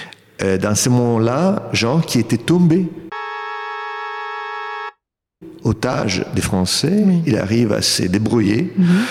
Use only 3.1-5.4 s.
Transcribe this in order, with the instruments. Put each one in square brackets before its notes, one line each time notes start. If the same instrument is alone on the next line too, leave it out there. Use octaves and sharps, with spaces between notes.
[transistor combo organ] G#4 A4 G#5 A#5 C#6 E6